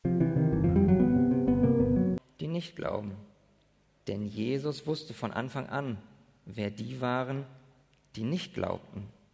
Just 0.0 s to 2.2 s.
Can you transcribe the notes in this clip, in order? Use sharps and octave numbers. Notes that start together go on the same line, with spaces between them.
C3 F3
C3 E3
C3 D#3
G1 E3
F2 F3
G3
G1 F#3
G1 B3
C3
C3
G1 B3
C3 A#3
G1 B3
F#3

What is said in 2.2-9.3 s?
die nicht glauben. Denn Jesus wusste von Anfang an, wer die waren, die nicht glaubten